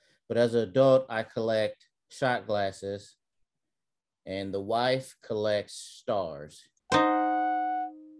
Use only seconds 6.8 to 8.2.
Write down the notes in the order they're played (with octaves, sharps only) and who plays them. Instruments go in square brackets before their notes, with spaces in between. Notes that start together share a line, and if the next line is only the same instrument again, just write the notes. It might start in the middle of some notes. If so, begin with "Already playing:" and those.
[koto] D#4 C5 [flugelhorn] F#5